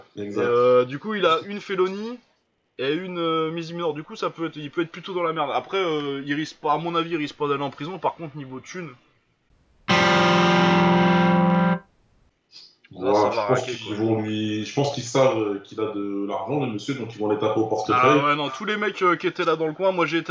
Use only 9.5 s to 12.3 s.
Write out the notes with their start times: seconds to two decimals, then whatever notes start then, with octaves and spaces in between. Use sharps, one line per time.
9.90 F3 G3